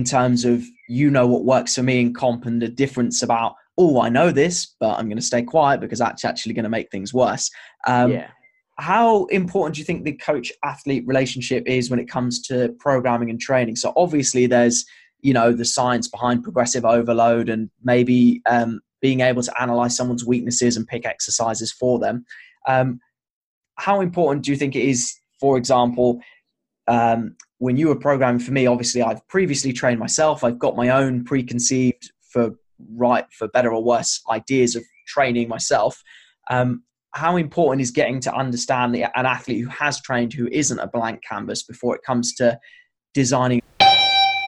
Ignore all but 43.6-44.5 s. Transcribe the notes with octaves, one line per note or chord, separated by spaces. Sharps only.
G5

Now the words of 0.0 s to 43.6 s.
terms of you know what works for me in comp and the difference about oh, I know this, but I'm going to stay quiet because that's actually going to make things worse. Um, yeah. How important do you think the coach athlete relationship is when it comes to programming and training? So, obviously, there's you know the science behind progressive overload and maybe um, being able to analyze someone's weaknesses and pick exercises for them. Um, how important do you think it is, for example, um, when you were programming for me? Obviously, I've previously trained myself. I've got my own preconceived, for right, for better or worse, ideas of training myself. Um, how important is getting to understand the, an athlete who has trained who isn't a blank canvas before it comes to designing